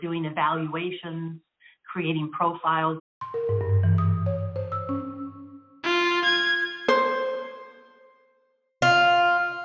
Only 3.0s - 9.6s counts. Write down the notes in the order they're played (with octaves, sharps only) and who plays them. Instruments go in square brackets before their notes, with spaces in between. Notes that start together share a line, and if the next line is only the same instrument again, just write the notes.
[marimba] C6
A#4
G#2
G2
E3
D#6
C#5
C5
E6
C#4
[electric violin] F4
G#6
[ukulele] C5
[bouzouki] F4